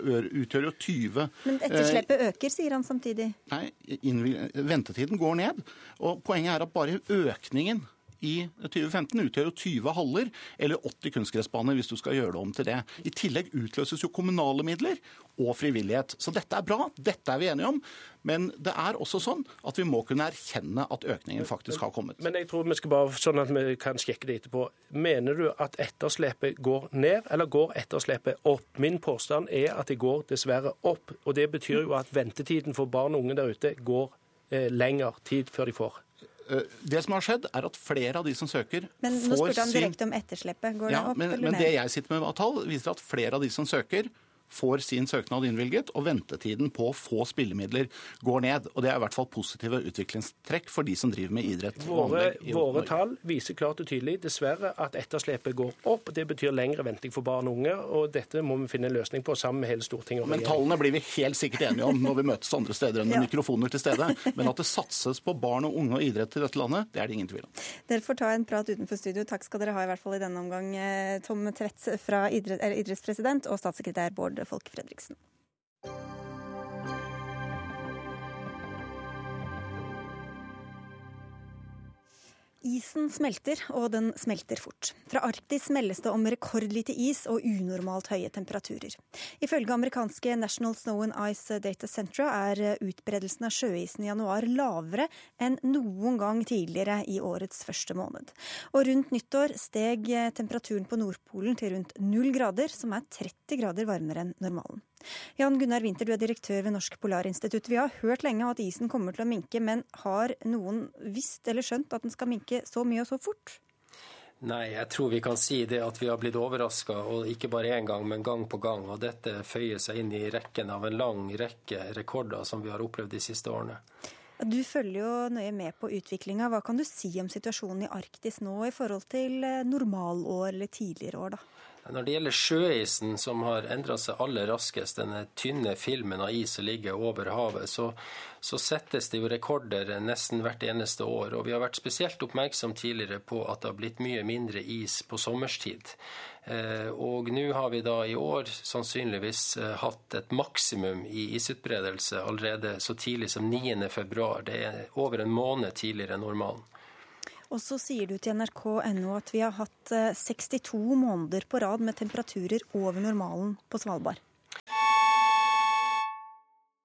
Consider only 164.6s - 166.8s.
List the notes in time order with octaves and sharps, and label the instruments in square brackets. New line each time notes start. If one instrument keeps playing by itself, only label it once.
[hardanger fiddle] A5 C#6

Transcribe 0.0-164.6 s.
utgjør jo 20 Men etterslepet eh, øker, sier han samtidig. Nei, ventetiden går ned. Og poenget er at bare økningen i 2015 utgjør jo 20 haller eller 80 kunstgressbaner hvis du skal gjøre det om til det. I tillegg utløses jo kommunale midler og frivillighet. Så dette er bra, dette er vi enige om. Men det er også sånn at vi må kunne erkjenne at økningen faktisk har kommet. Men jeg tror vi skal bare sånn at vi kan sjekke det etterpå. Mener du at etterslepet går ned, eller går etterslepet opp? Min påstand er at det går dessverre opp. Og det betyr jo at ventetiden for barn og unge der ute går eh, lengre tid før de får. Eh, det som har skjedd, er at flere av de som søker, men får sin Men nå spurte han direkte om etterslepet. Går ja, det opp men, eller ned? Men det jeg sitter med av tall, viser at flere av de som søker, får sin søknad innvilget, og ventetiden på å få spillemidler går ned. Og Det er i hvert fall positive utviklingstrekk for de som driver med idrett. Våre, våre tall viser klart og tydelig dessverre at etterslepet går opp. Det betyr lengre venting for barn og unge, og dette må vi finne en løsning på sammen med hele Stortinget. Men tallene blir vi helt sikkert enige om når vi møtes andre steder enn med ja. mikrofoner til stede. Men at det satses på barn og unge og idrett i dette landet, det er det ingen tvil om. Dere får ta en prat utenfor studio. Takk skal dere ha i hvert fall i denne omgang. Eh, Tom Tvedt fra idrett, idrettspresident og statssekretær Bård Folk Fredriksen. Isen smelter, og den smelter fort. Fra Arktis meldes det om rekordlite is og unormalt høye temperaturer. Ifølge amerikanske National Snow and Ice Data Centra er utbredelsen av sjøisen i januar lavere enn noen gang tidligere i årets første måned. Og rundt nyttår steg temperaturen på Nordpolen til rundt null grader, som er 30 grader varmere enn normalen. Jan Gunnar Winther, du er direktør ved Norsk Polarinstitutt. Vi har hørt lenge at isen kommer til å minke, men har noen visst eller skjønt at den skal minke så mye og så fort? Nei, jeg tror vi kan si det at vi har blitt overraska, og ikke bare én gang, men gang på gang. Og dette føyer seg inn i rekken av en lang rekke rekorder som vi har opplevd de siste årene. Du følger jo nøye med på utviklinga. Hva kan du si om situasjonen i Arktis nå i forhold til eh, normalår eller tidligere år, da? Når det gjelder sjøisen, som har endra seg aller raskest, denne tynne filmen av is som ligger over havet, så, så, settes det jo rekorder nesten hvert eneste år. Og vi har vært spesielt oppmerksom tidligere på at det har blitt mye mindre is på sommerstid. Eh, og nå har vi da i år sannsynligvis eh, hatt et maksimum i isutbredelse allerede så tidlig som 9.2. Det er over en måned tidligere enn normalen. Og så sier du til nrk.no at vi har hatt 62 eh, måneder på rad med temperaturer over normalen på Svalbard.